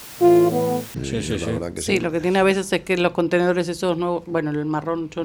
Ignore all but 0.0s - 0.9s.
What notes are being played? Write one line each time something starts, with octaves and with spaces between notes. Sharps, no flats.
A2 E3 F4
B3